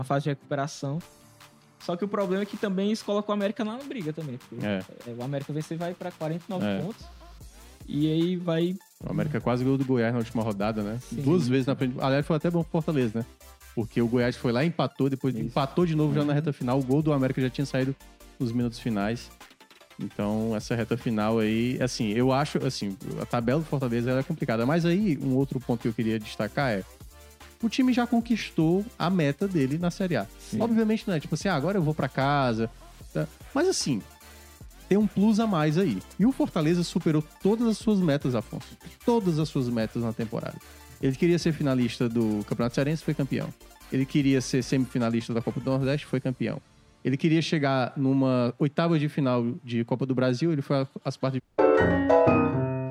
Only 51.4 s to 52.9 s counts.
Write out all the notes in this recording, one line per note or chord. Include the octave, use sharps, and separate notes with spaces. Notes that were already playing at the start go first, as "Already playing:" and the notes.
D4 D#4 F#4 A4 C5 C#5
A#1 F2 G4 F#6 A#6
C#4
B4 C#5 D#5 E5 G#5 B5
F#2 B2 D#3 A#4 D#6 D#7
C3